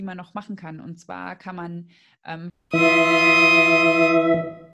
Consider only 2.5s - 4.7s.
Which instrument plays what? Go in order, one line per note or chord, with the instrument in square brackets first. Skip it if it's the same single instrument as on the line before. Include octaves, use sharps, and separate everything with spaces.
[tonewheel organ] E3 E5 [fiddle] F4 D#6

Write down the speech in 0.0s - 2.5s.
man noch machen kann. Und zwar kann man ähm,